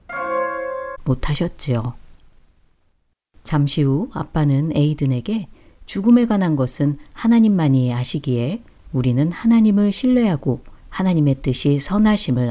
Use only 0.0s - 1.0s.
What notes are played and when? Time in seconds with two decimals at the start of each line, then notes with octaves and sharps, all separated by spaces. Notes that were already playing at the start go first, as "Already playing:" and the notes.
0.09 F5
0.13 C#5
0.16 C5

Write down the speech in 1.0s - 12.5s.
못하셨지요. 잠시 후 아빠는 에이든에게 죽음에 관한 것은 하나님만이 아시기에 우리는 하나님을 신뢰하고 하나님의 뜻이 선하심을